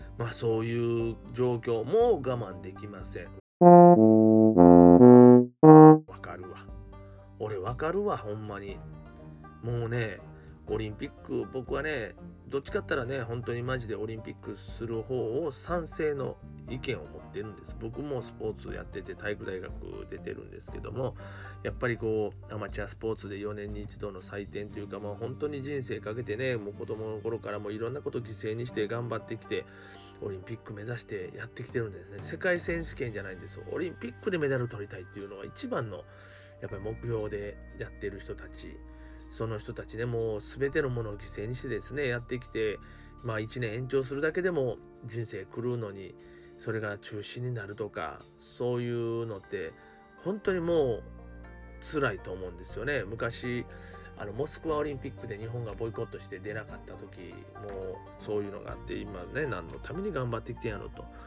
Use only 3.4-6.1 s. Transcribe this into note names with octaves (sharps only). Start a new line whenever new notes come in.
F3
A2
F2
B2
D#3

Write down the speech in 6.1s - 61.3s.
わかるわ。俺わかるわほんまに。もうねオリンピック僕はねどっちかったらね本当にマジでオリンピックする方を賛成の意見を持ってるんです。僕もスポーツやってて体育大学出てるんですけども やっぱりこうアマチュアスポーツで4年に一度の祭典というかまあ本当に人生かけてねもう子供の頃からもいろんなこと犠牲にして頑張ってきて オリンピック目指してやってきてるんですね。世界選手権じゃないんですオリンピックでメダル取りたいっていうのが一番のやっぱり目標でやってる人たち。その人たちね、もう全てのものを犠牲にしてですね、やってきて、まあ1年延長するだけでも人生狂うのに、それが中止になるとか、そういうのって、本当にもう辛いと思うんですよね。昔、あのモスクワオリンピックで日本がボイコットして出なかった時もうそういうのがあって今ね何のために頑張ってきてんやろと